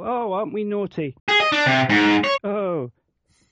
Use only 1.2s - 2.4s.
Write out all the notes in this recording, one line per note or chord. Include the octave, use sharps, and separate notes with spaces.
G#4
D#5
D4
C3
G#2
C#5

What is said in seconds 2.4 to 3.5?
Oh,